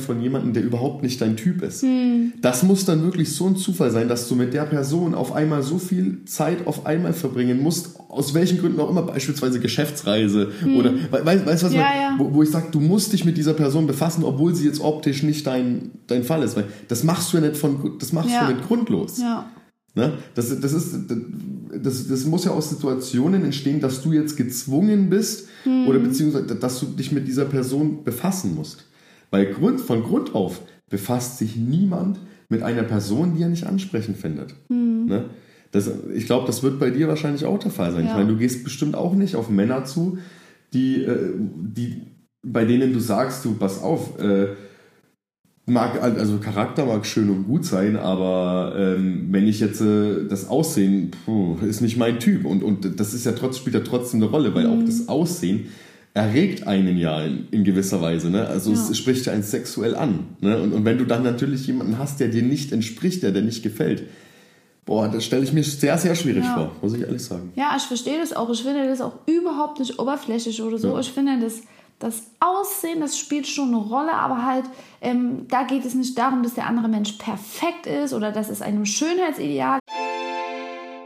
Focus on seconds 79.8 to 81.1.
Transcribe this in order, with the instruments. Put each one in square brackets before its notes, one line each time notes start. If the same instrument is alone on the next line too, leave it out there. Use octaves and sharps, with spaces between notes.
[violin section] C4 F4 A4 A5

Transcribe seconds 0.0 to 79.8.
von jemandem, der überhaupt nicht dein Typ ist. Mhm. Das muss dann wirklich so ein Zufall sein, dass du mit der Person auf einmal so viel Zeit auf einmal verbringen musst, aus welchen Gründen auch immer, beispielsweise Geschäftsreise mhm. oder, weißt du, was ich ja, meine? Ja. Wo, wo, ich sage, du musst dich mit dieser Person befassen, obwohl sie jetzt optisch nicht dein, dein Fall ist. Weil das machst du ja nicht von, das machst ja. du nicht grundlos. Ja. Ne? Das, das, ist, das, das muss ja aus Situationen entstehen, dass du jetzt gezwungen bist mhm. oder beziehungsweise, dass du dich mit dieser Person befassen musst. Weil Grund, von Grund auf befasst sich niemand mit einer Person, die er nicht ansprechend findet. Mhm. Ne? Das, ich glaube, das wird bei dir wahrscheinlich auch der Fall sein. Ja. Ich meine, du gehst bestimmt auch nicht auf Männer zu, die, äh, die, bei denen du sagst, du, pass auf, äh, mag, also Charakter mag schön und gut sein, aber ähm, wenn ich jetzt äh, das Aussehen, puh, ist nicht mein Typ. Und, und das ist ja trotz, spielt ja trotzdem eine Rolle, weil mhm. auch das Aussehen erregt einen ja in, in gewisser Weise. Ne? Also ja. es spricht ja einen sexuell an. Ne? Und, und wenn du dann natürlich jemanden hast, der dir nicht entspricht, der dir nicht gefällt, Boah, das stelle ich mir sehr, sehr schwierig ja. vor, muss ich ehrlich sagen. Ja, ich verstehe das auch. Ich finde das auch überhaupt nicht oberflächlich oder so. Ja. Ich finde das das Aussehen, das spielt schon eine Rolle, aber halt, ähm, da geht es nicht darum, dass der andere Mensch perfekt ist oder dass es einem Schönheitsideal